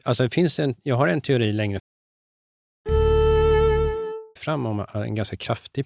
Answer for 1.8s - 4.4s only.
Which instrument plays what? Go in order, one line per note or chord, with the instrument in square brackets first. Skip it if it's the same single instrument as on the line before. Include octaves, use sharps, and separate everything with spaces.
[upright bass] D1 D3 [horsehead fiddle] A4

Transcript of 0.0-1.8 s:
alltså det finns en, jag har en teori längre